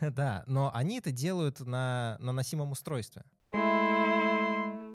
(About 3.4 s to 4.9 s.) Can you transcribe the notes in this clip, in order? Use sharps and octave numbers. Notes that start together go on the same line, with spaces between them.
G#3 A3 E4 C6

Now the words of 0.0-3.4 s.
Да, но они это делают на, на носимом устройстве.